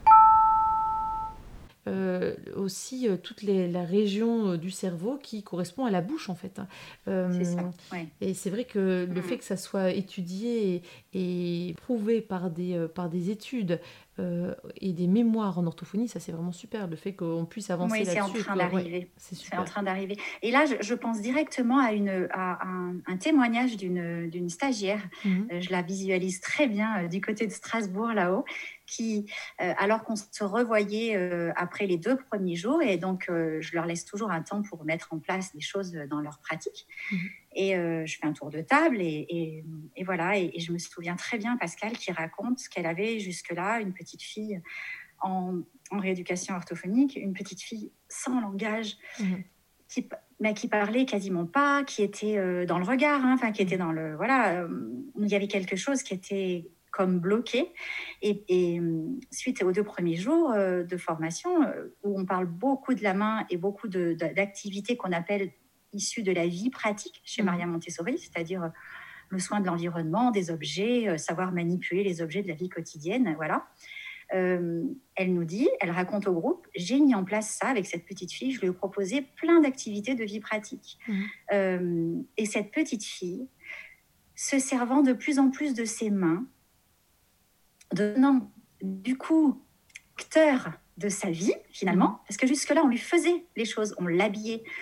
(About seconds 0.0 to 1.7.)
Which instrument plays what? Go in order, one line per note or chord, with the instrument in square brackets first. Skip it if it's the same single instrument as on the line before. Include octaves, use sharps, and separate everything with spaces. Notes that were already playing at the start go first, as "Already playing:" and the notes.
[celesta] A5 E6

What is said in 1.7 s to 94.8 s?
euh, aussi euh, toute les- la région euh, du cerveau qui correspond à la bouche, en fait. hein. C'est ça. ouais. et c'est vrai que le Mhm. fait que ça soit étudié et, et prouvé par des, par des études euh, et des mémoires en orthophonie, ça c'est vraiment super. Le fait qu'on puisse avancer Oui, c'est en là-dessus. train quoi. Ouais, d'arriver. c'est en train d'arriver. Et là, je, je pense directement à, une, à un, un témoignage d'une stagiaire. Mhm. Euh, Je la visualise très bien euh, du côté de Strasbourg, là-haut, qui, alors qu'on se revoyait après les deux premiers jours, et donc je leur laisse toujours un temps pour mettre en place des choses dans leur pratique. Mhm. Et euh, je fais un tour de table, et, et- et voilà. Et, et je me souviens très bien, Pascal, qui raconte qu'elle avait jusque-là une petite fille en, en rééducation orthophonique, une petite fille sans langage, Mhm. qui, mais qui parlait quasiment pas, qui était euh, dans le regard, hein, enfin qui était dans le voilà, euh, il y avait quelque chose qui était comme bloqué. Et, et, suite aux deux premiers jours de formation, où on parle beaucoup de la main et beaucoup d'activités qu'on appelle issues de la vie pratique chez Mhm. Maria Montessori, c'est-à-dire euh, le soin de l'environnement, des objets, euh, savoir manipuler les objets de la vie quotidienne, voilà. Euh, elle nous dit, elle raconte au groupe, j'ai mis en place ça avec cette petite fille, je lui ai proposé plein d'activités de vie pratique. Mhm. Euh, et cette petite fille, se servant de plus en plus de ses mains, devenant du coup acteur de sa vie finalement, parce que jusque-là on lui faisait les choses, on l'habillait,